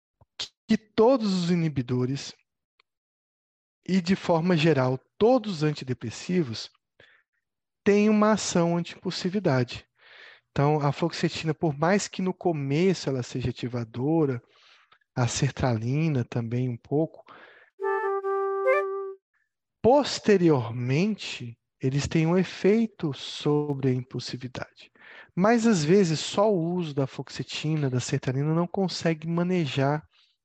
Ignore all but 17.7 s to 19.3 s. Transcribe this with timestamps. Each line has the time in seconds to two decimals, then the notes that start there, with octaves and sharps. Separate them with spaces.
17.80 G4 A4
18.01 G4
18.22 G4
18.64 C5
18.73 D5